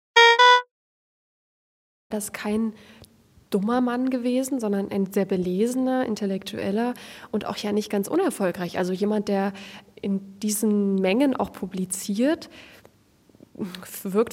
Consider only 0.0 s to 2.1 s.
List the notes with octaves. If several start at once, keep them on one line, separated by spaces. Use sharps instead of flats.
A#4
B4